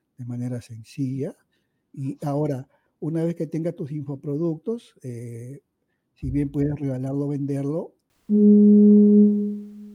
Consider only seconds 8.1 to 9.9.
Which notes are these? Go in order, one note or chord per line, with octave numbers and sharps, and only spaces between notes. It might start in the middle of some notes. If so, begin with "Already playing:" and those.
G#3